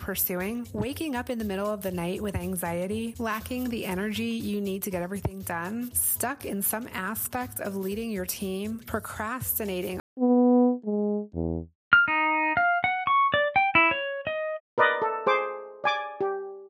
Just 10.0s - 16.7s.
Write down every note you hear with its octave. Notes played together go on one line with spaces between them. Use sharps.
B3
G#3
E2
F6
D#4
F5
F#5
C#6
D5
G5
E4
C#5
D#5
A#4 B4 D5 D#5
A4
G#4 C5 D6
D5 G#5 D6
G4